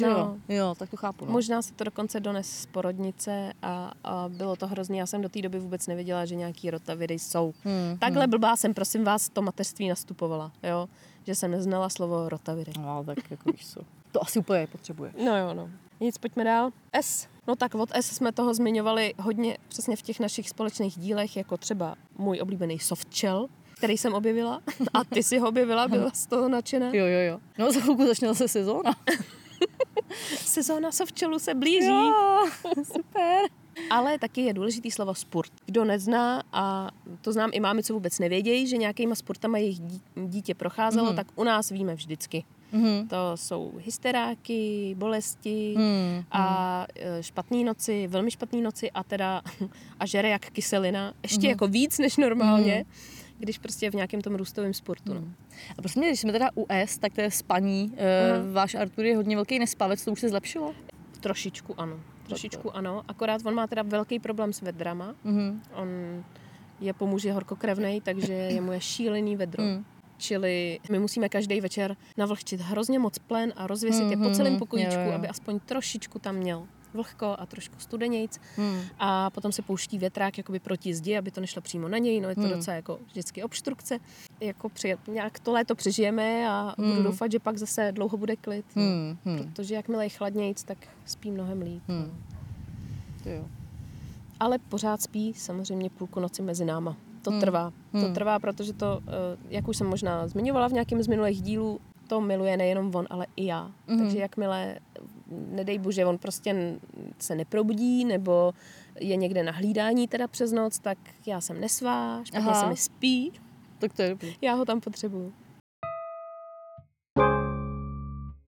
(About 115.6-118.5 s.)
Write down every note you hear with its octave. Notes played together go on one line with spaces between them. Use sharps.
E5 D#6
C#2 C#4 G#4 C5 D6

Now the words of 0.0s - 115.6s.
že no. jo? Jo, tak to chápu, no. Možná se to dokonce dones z porodnice a, a bylo to hrozný. Já jsem do té doby vůbec nevěděla, že nějaký rotaviry jsou. Hmm, Takhle blbá jsem, prosím vás, to mateřství nastupovala, jo? Že jsem neznala slovo rotaviry. No, tak jako víš co. To asi úplně potřebuje. No jo, no. Nic, pojďme dál. S. No tak od S jsme toho zmiňovali hodně přesně v těch našich společných dílech, jako třeba můj oblíbený softshell, který jsem objevila. A ty si ho objevila, byla z toho nadšená. Jo, jo, jo. No za chvilku začne zase sezóna. Sezóna softshellu se blíží. Jo, super. Ale taky je důležitý slovo sport. Kdo nezná, a to znám i mámy, co vůbec nevědějí, že nějakýma sportama jejich dí- dítě procházelo, mm. tak u nás víme vždycky. Mhm. To jsou hysteráky, bolesti Hmm. a e, špatný noci, velmi špatný noci a teda a žere jak kyselina. Ještě Mhm. jako víc než normálně, když prostě v nějakém tom růstovém sportu. No. A prostě, když jsme teda u S, tak to je spaní. Aha. Uh, váš Artur je hodně velký nespavec, to už se zlepšilo? Trošičku ano, trošičku ano, akorát on má teda velký problém s vedrama. Mhm. On je po muži horkokrevnej, takže jemu je šílený vedro. Mm. Čili my musíme každý večer navlhčit hrozně moc plen a rozvěsit je po Mhm, celém pokojíčku, jo, jo. aby aspoň trošičku tam měl vlhko a trošku studenějc. Mm. A potom se pouští větrák jakoby proti zdi, aby to nešlo přímo na něj. No je to Hmm. docela jako vždycky obstrukce. Jako při, nějak to léto přežijeme a Hmm. budu doufat, že pak zase dlouho bude klid. no. Hmm. Hmm. Protože jakmile je chladnějc, tak spí mnohem líp. Hmm. To jo. Ale pořád spí samozřejmě půlku noci mezi náma. To Hmm. trvá. To Hmm. trvá, protože to, eh, jak už jsem možná zmiňovala v nějakém z minulých dílů, to miluje nejenom on, ale i já. Mhm. Takže jakmile, nedej bože, on prostě se neprobudí nebo je někde na hlídání teda přes noc, tak já jsem nesvá, špatně Aha. se mi spí, Tak to je dobrý. já ho tam potřebuju.